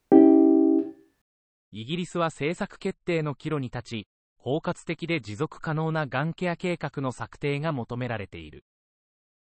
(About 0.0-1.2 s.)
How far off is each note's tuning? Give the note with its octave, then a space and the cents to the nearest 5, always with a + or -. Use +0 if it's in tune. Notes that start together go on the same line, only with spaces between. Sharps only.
C#4 -10 E4 -30 G4 +0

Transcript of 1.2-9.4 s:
イギリスは政策決定の岐路に立ち、包括的で持続可能な癌ケア計画の策定が求められている。